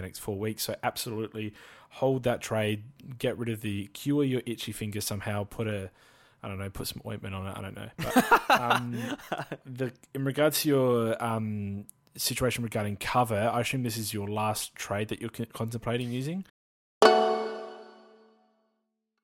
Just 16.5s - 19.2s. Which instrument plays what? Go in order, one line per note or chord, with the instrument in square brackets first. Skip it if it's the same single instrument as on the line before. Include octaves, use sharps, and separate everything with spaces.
[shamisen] A3 F#4